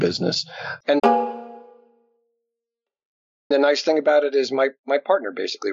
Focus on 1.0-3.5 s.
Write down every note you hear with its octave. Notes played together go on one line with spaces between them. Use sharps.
A#3 B4 G#5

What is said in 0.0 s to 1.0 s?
business. And